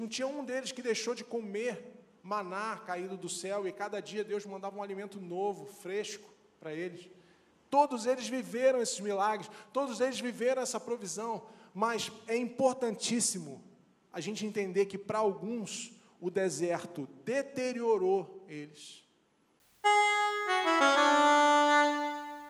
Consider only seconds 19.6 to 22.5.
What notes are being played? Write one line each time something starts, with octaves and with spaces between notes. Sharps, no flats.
G#4
F#4
E4
C#4
D4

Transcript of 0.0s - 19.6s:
Não tinha um deles que deixou de comer maná caído do céu e cada dia Deus mandava um alimento novo, fresco para eles. Todos eles viveram esses milagres, todos eles viveram essa provisão, mas é importantíssimo a gente entender que para alguns o deserto deteriorou eles.